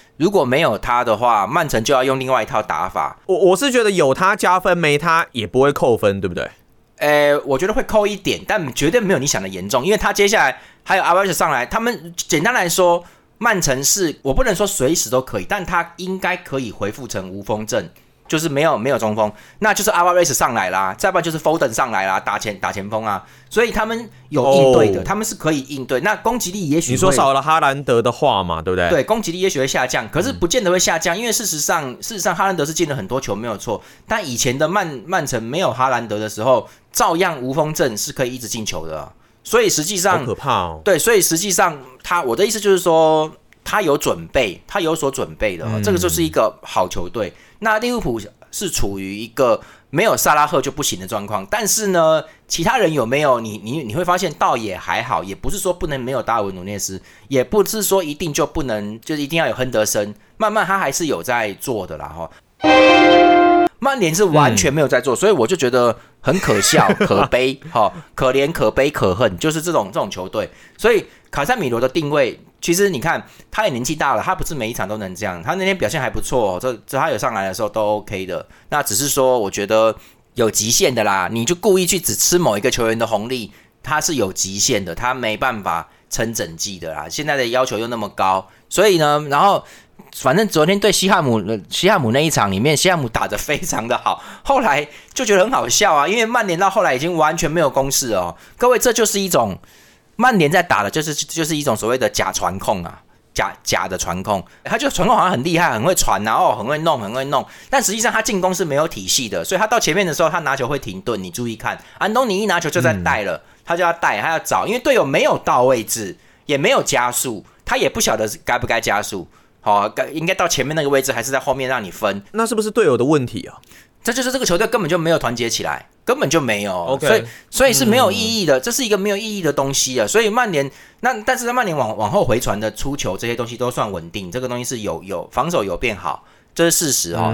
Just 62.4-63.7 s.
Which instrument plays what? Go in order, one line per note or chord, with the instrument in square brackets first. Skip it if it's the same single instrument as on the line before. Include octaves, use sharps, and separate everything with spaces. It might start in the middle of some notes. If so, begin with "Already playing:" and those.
[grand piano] D#4 [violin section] G4 C5 G5
[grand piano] F4
F4